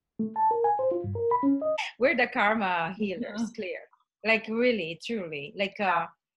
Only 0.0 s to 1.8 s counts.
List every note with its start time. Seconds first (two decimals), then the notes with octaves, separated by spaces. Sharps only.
0.19 A3
0.36 A5
0.51 A#4
0.64 G#5
0.79 C5
0.91 F4
1.04 G2
1.15 A#4
1.31 B5
1.43 C#4
1.62 D#5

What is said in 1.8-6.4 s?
We're the karma healers mm-hmm. clear. Like really truly. Like uh